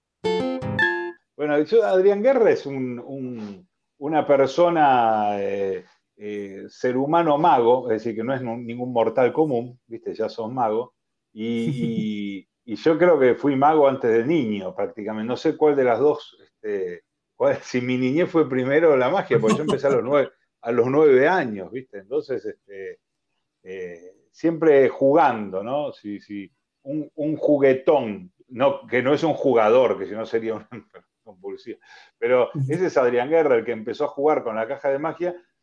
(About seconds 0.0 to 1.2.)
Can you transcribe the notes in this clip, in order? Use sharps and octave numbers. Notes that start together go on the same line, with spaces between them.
F#3 F4 A4
C4 F4
E2 G#2 C3
F4 A5 G#6 A6